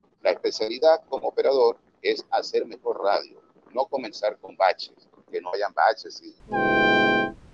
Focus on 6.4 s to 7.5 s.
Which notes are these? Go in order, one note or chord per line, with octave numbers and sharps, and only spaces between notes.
G1 B2 G#3 E4 C5 G5